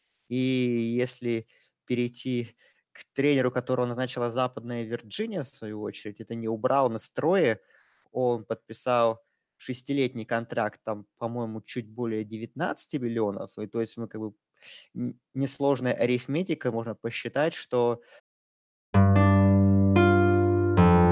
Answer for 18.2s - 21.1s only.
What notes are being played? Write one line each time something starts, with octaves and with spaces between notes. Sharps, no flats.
G2
D4
F4
F2